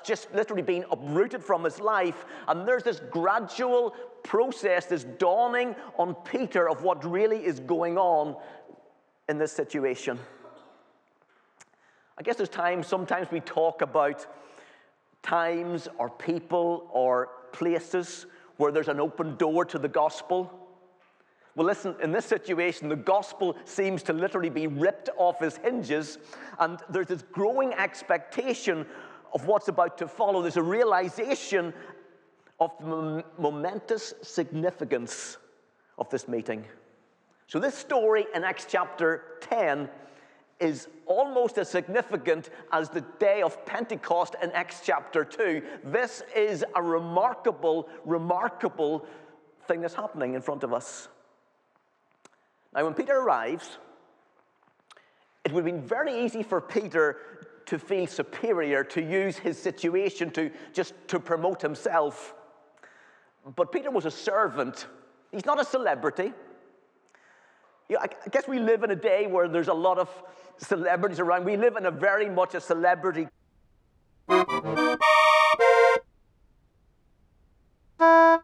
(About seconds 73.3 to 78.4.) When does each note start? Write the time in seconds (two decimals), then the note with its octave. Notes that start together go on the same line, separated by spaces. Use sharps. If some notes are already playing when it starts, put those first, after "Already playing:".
74.30 F#3 E4 F#4 C6 D#6
74.49 D#2 C3 B5 D6
74.63 A2 D#3
74.76 B3 D#4 D6 G6
75.01 D#5 A#5 C#6 D6
75.60 A#4 C5 F5
78.00 E4